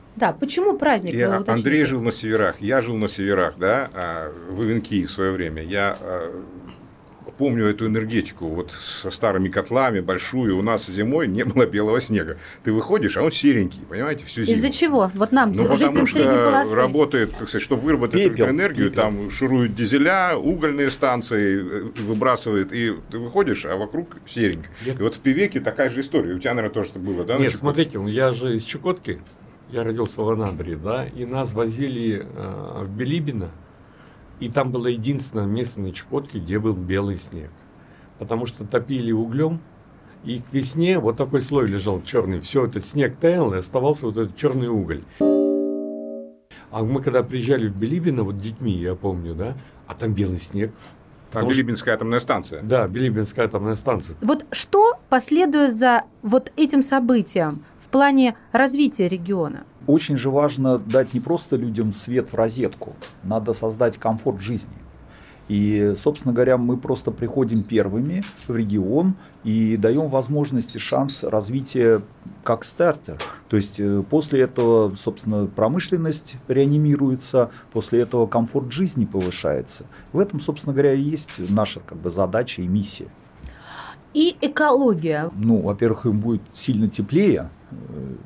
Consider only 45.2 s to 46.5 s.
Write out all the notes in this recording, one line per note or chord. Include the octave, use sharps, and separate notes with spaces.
A#3 D4 G4 C#5 D#5